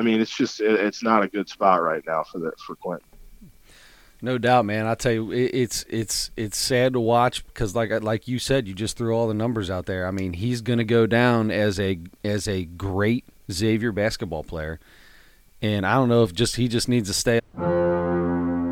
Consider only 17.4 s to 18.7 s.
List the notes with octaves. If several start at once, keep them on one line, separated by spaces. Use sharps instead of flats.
F2 F3